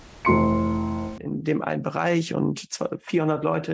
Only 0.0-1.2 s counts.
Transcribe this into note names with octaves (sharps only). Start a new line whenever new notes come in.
F1 E3 C6 C#7